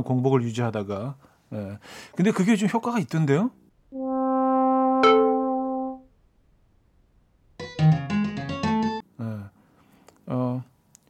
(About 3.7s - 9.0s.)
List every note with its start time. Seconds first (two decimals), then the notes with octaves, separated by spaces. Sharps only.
3.94 C4
5.03 A4
7.59 B4
7.79 D#3
7.92 C#3
8.10 G#3
8.24 G#3
8.37 C#3
8.49 C#4
8.63 A3
8.82 A4